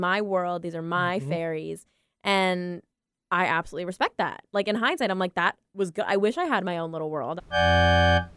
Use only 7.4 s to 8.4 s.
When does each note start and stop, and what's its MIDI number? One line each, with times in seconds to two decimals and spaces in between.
7.52 8.17 41
7.52 8.17 74
7.52 8.17 78
7.52 8.17 80
7.52 8.17 91